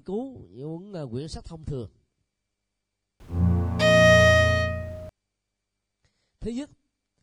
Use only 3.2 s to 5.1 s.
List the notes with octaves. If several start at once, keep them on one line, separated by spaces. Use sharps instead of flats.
F2 A#2
D#5